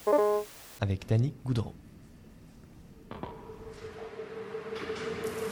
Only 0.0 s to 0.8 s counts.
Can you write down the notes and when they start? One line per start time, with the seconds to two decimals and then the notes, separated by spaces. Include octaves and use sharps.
0.07 G#3
0.12 D4
0.18 G#3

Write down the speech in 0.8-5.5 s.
avec Danny Goudreau.